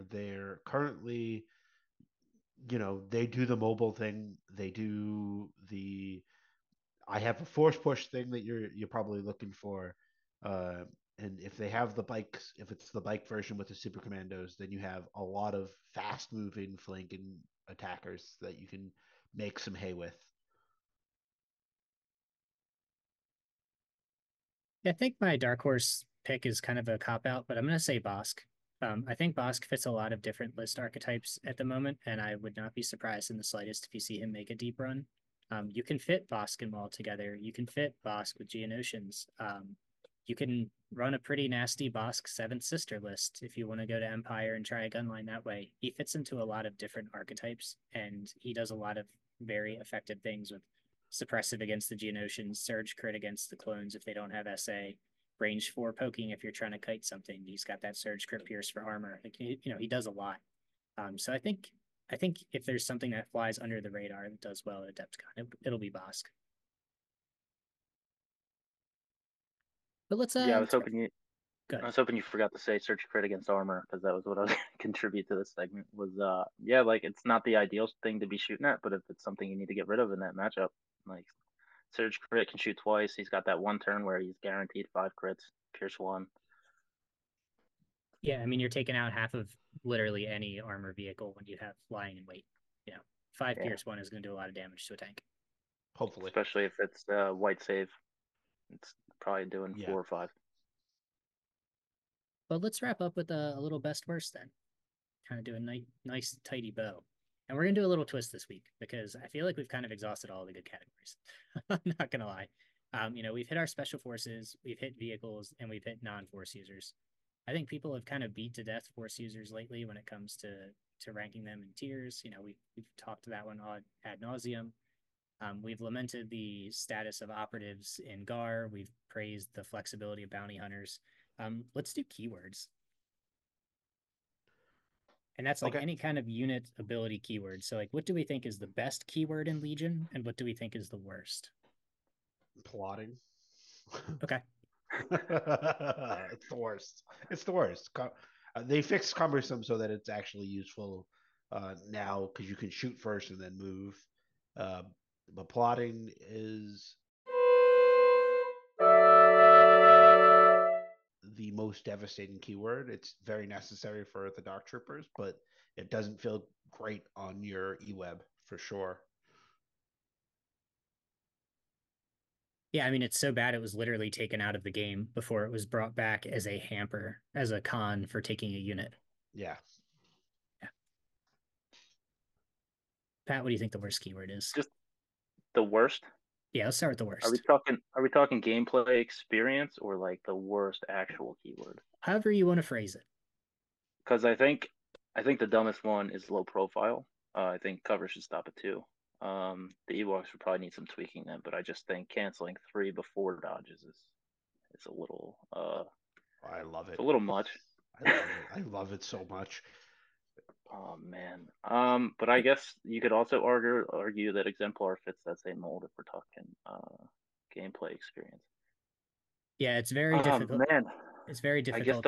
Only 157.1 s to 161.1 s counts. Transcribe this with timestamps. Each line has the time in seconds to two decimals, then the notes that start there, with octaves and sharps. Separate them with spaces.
157.32 B4 C5
158.80 F#3 A4 D5 E5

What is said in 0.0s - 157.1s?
they're currently, you know, they do the mobile thing, they do the I have a force push thing that you're you're probably looking for. Uh, and if they have the bikes, if it's the bike version with the super commandos, then you have a lot of fast moving flanking attackers that you can make some hay with. I think my dark horse pick is kind of a cop out, but I'm going to say Bossk. Um, I think Bossk fits a lot of different list archetypes at the moment, and I would not be surprised in the slightest if you see him make a deep run. Um, you can fit Bossk and Maul together. You can fit Bossk with Geonosians. Um, you can run a pretty nasty Bossk Seventh Sister list if you want to go to Empire and try a gunline that way. He fits into a lot of different archetypes, and he does a lot of very effective things with suppressive against the Geonosians, surge crit against the clones if they don't have SA, range four poking if you're trying to kite something. He's got that surge crit pierce for armor. Like, you know, he does a lot. Um, so I think I think if there's something that flies under the radar that does well at Adepticon, it, will be Bossk. But let's. Uh, yeah, I was hoping you. I was hoping you forgot to say search crit against armor because that was what I was going to contribute to this segment. Was uh yeah, like it's not the ideal thing to be shooting at, but if it's something you need to get rid of in that matchup, like Surge crit can shoot twice. He's got that one turn where he's guaranteed five crits, pierce one. Yeah, I mean you're taking out half of literally any armor vehicle when you have flying and weight. You know, five yeah. pierce one is going to do a lot of damage to a tank. Hopefully, especially if it's uh, white save, it's probably doing yeah. four or five. But let's wrap up with a, a little best worst then. Kind of do a nice, nice tidy bow. And we're gonna do a little twist this week because I feel like we've kind of exhausted all the good categories. I'm not gonna lie. Um, you know, we've hit our special forces, we've hit vehicles, and we've hit non-force users. I think people have kind of beat to death force users lately when it comes to to ranking them in tiers. You know, we've we've talked to that one ad, ad nauseum. Um, we've lamented the status of operatives in GAR. We've praised the flexibility of bounty hunters. Um, let's do keywords. And that's like okay. any kind of unit ability keyword. So, like, what do we think is the best keyword in Legion, and what do we think is the worst? Plotting. Okay. it's the worst. It's the worst. Uh, they fixed cumbersome so that it's actually useful uh, now because you can shoot first and then move. Uh, but plotting is